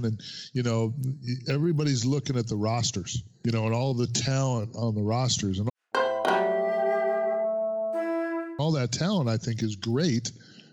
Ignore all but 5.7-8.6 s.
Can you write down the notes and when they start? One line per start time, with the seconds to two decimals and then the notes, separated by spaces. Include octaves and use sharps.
5.95 A2 C5 B5
6.25 F#3 G3 A3 G4
7.93 E4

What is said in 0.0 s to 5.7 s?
and you know everybody's looking at the rosters you know and all the talent on the rosters and